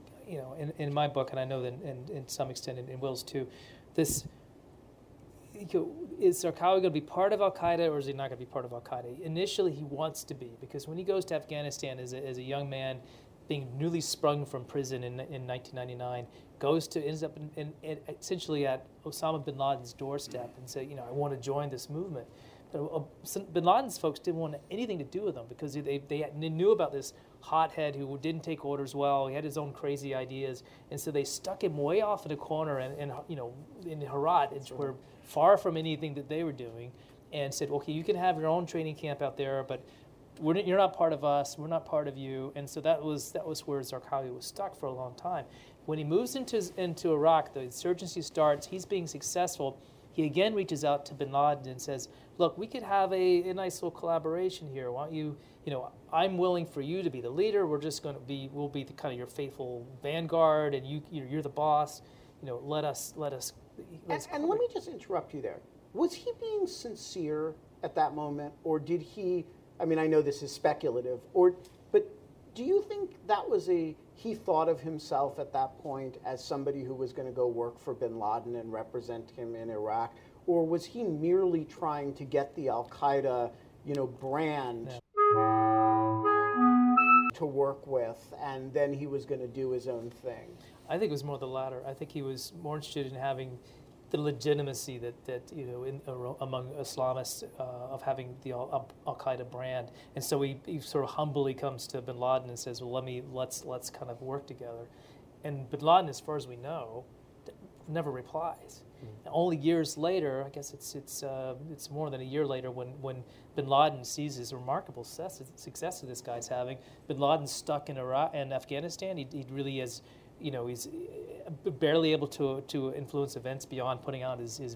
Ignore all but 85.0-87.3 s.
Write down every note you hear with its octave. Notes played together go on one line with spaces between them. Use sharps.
G#4
A2
G#4
B3
E6